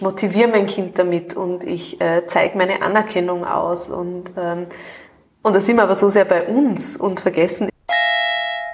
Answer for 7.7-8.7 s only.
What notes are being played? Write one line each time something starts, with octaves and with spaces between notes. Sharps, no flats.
E5 F5 G#5 A#6